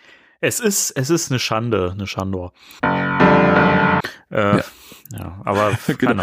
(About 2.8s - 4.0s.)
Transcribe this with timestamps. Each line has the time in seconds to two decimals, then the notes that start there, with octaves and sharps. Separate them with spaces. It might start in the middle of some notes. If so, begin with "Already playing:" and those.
2.83 F#1
3.20 F2 D3 G3
3.56 F#1